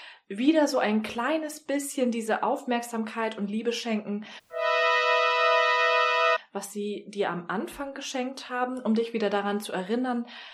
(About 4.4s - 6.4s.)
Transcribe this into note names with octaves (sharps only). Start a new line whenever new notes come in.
B4 D#5 E5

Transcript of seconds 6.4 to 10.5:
was sie dir am Anfang geschenkt haben, um dich wieder daran zu erinnern,